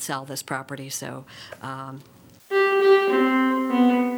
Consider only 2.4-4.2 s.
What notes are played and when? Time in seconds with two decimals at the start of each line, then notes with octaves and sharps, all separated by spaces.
2.52 G4
2.81 G4
3.10 C4
3.70 B3